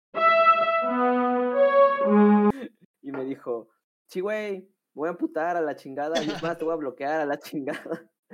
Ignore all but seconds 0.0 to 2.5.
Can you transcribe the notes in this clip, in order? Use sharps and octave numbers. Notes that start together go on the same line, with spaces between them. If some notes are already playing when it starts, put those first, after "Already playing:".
E5
B3
C#5
G#3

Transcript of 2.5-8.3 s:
y me dijo, sí, güey, voy a emputar a la chingada. Y más, te voy a bloquear a la chingada.